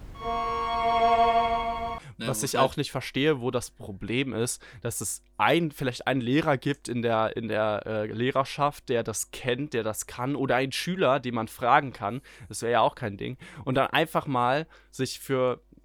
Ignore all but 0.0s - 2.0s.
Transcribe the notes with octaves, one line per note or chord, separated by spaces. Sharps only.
A#3 C#6